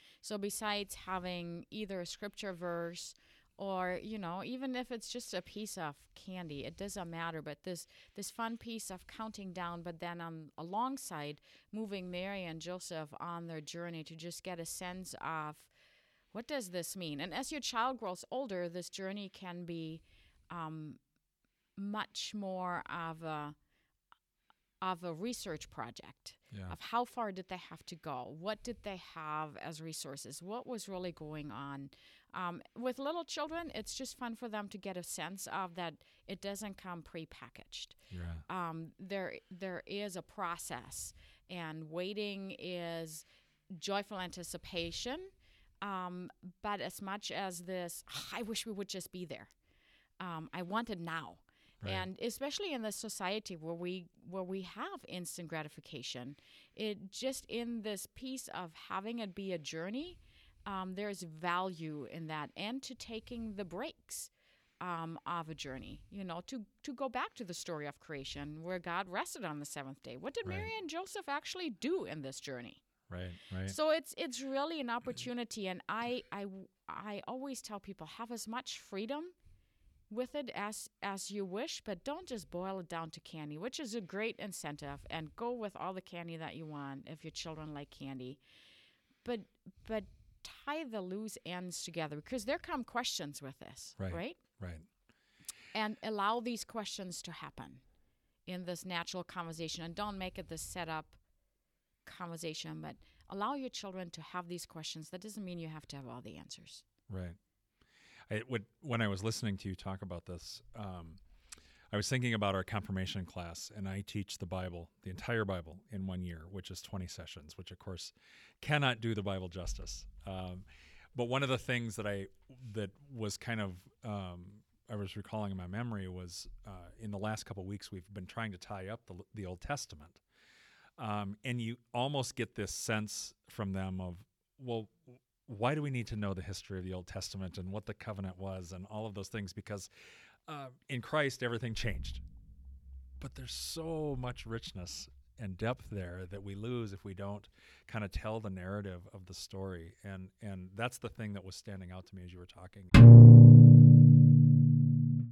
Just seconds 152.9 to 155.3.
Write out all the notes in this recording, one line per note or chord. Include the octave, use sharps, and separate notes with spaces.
A#2 D3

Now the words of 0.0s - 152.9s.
So besides having either a scripture verse or you know even if it's just a piece of candy it doesn't matter but this this fun piece of counting down but then on alongside moving mary and joseph on their journey to just get a sense of what does this mean? And as your child grows older this journey can be um, much more of a of a research project Yeah. of how far did they have to go? What did they have as resources? What was really going on? Um, with little children it's just fun for them to get a sense of that it doesn't come prepackaged. Yeah. um, there there is a process and waiting is joyful anticipation um, but as much as this i wish we would just be there um, i want it now Right. and especially in this society where we where we have instant gratification it just in this piece of having it be a journey um, there's value in that and to taking the breaks um, of a journey you know to to go back to the story of creation where god rested on the seventh day what did Right. mary and joseph actually do in this journey Right. Right. so it's it's really an opportunity, and I I I always tell people have as much freedom with it as as you wish, but don't just boil it down to candy, which is a great incentive, and go with all the candy that you want if your children like candy, but but tie the loose ends together because there come questions with this, Right. right? right. and allow these questions to happen in this natural conversation and don't make it this set up conversation but allow your children to have these questions that doesn't mean you have to have all the answers Right. I would when I was listening to you talk about this, um, I was thinking about our confirmation class, and I teach the Bible, the entire Bible, in one year, which is twenty sessions, which of course cannot do the Bible justice. Um, but one of the things that I that was kind of um, I was recalling in my memory was uh, in the last couple weeks we've been trying to tie up the the Old Testament, um, and you almost get this sense from them of well why do we need to know the history of the Old Testament and what the covenant was and all of those things? Because uh, in Christ, everything changed. But there's so much richness and depth there that we lose if we don't kind of tell the narrative of the story. And and that's the thing that was standing out to me as you were talking